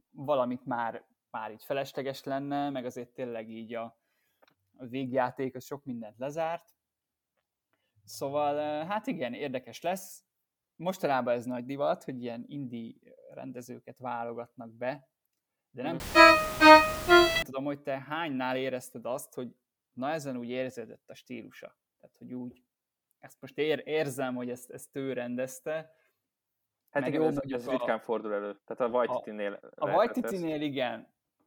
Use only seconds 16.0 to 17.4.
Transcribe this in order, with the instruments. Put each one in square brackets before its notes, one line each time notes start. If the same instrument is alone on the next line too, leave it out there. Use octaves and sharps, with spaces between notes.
[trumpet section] E4 [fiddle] D#5
[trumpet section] D#4 [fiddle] D#5
[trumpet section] F4 [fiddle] E5